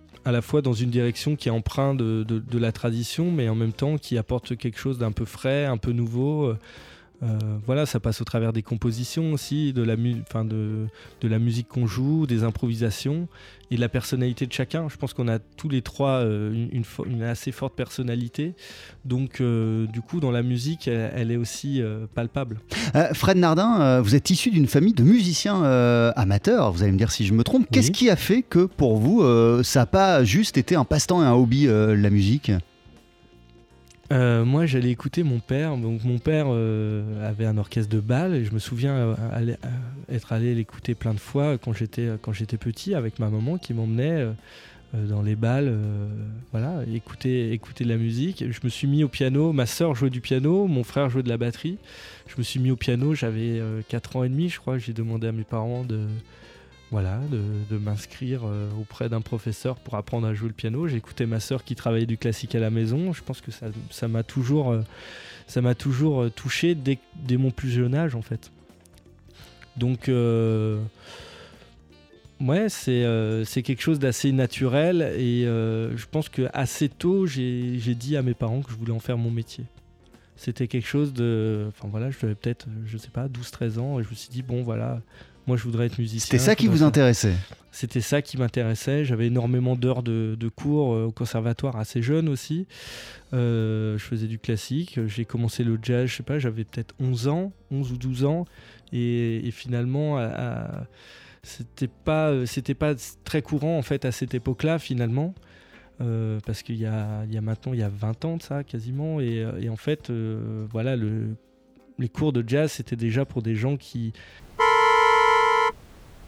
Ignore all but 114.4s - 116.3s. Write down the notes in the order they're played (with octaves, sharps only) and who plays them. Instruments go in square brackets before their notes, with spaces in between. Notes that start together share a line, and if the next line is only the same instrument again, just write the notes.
[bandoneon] A4 A#4 B5 C6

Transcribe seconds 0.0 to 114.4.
à la fois dans une direction qui est de, la tradition mais en même temps qui apporte quelque chose d'un peu frais un peu nouveau Euh, voilà, ça passe au travers des compositions aussi, de la, mu- enfin de, de la musique qu'on joue, des improvisations et de la personnalité de chacun. Je pense qu'on a tous les trois euh, une, une fo- une assez forte personnalité. Donc, euh, du coup, dans la musique, elle, elle est aussi palpable. Fred Nardin, vous êtes issu d'une famille de musiciens amateurs, vous allez me dire si je me trompe. Qu'est-ce qui a fait que pour vous, ça n'a pas juste été un passe-temps et un hobby, la musique? Euh, moi, j'allais écouter mon père. Donc, mon père euh, avait un orchestre de bal et je me souviens euh, aller- être allé l'écouter plein de fois quand j'étais quand j'étais petit avec ma maman qui m'emmenait dans les balles, voilà, écouter écouter de la musique. Je me suis mis au piano. Ma sœur jouait du piano, mon frère jouait de la batterie. Je me suis mis au piano. J'avais 4 ans et demi, je crois. J'ai demandé à mes parents de voilà, de, de m'inscrire euh, auprès d'un professeur pour apprendre à jouer le piano. J'écoutais ma sœur qui travaillait du classique à la maison. Je pense que ça ça m'a toujours, euh, ça m'a toujours euh, touché dès, dès mon plus jeune âge en fait. Donc euh, ouais, c'est quelque chose d'assez naturel et je pense que assez tôt j'ai j'ai dit à mes parents que je voulais en faire mon métier. C'était quelque chose de, enfin voilà, je devais peut-être, je sais pas, 12-13 ans et je me suis dit bon voilà, moi je voudrais être musicien. C'était ça qui vous intéressait C'était ça qui m'intéressait. J'avais énormément d'heures de, de, cours au conservatoire assez jeune aussi. je faisais du classique. J'ai commencé le jazz, je sais pas, j'avais peut-être 11 ans, 11 ou 12 ans. Et, et finalement, à, c'était pas, c'était pas très courant en fait à cette époque-là finalement. Euh, parce qu'il y a, il y a maintenant il y a 20 ans de ça quasiment et, et en fait euh, voilà le, les cours de jazz c'était déjà pour des gens qui